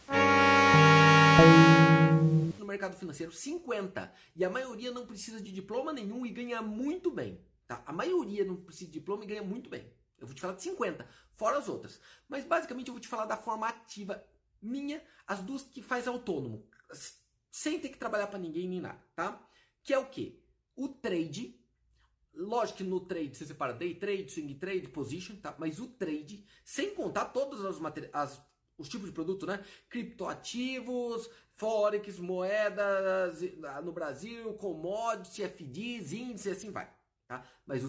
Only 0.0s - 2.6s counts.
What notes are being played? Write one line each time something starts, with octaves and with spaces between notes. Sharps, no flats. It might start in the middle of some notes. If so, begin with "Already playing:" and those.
G2 C#4 A#4 C#5
D#3
E3